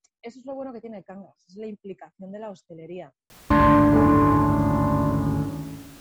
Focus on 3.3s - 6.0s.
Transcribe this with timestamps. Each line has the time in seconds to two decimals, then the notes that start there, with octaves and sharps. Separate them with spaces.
3.50 G#1 D2 G2 D4 C6
3.92 F#2 A2